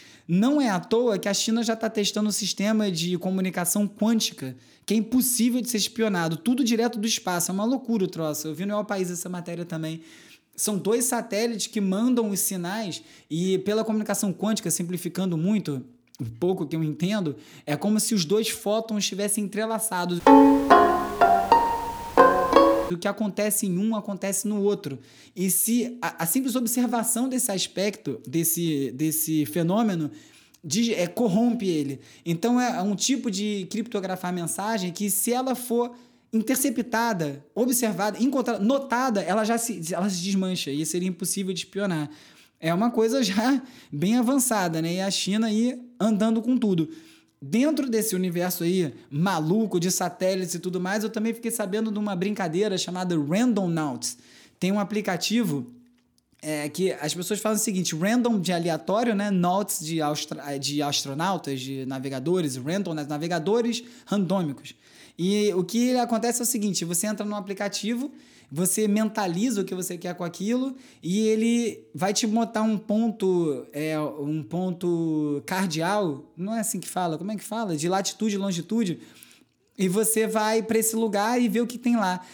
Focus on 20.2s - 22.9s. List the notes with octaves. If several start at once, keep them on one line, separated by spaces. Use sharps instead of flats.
C#4 A4
G#3 F4 F#4
G3 F5
A#5
F#3 C5
E4 C#5